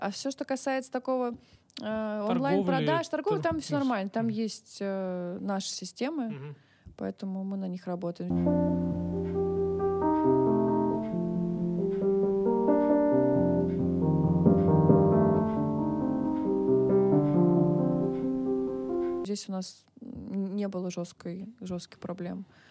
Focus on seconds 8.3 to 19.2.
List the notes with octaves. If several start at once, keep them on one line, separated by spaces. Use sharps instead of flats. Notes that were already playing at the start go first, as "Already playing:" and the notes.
Already playing: F2
D4
D4
F2
G4
G4
G4
G4
D#4
C3
A3
D#4
A3
F3
F3
F3
G3
G3
G3
A#3
D4
D4
C3
F2
G3
F2
D#3
F2
G2
D#3
G2
A3
A3
D3
D#4
C4
D#4
G3
C3
G3
D3
F3
D3
C4
G4
C4
G4
C4
F4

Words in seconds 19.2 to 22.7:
Здесь у нас не было жесткой, жестких проблем.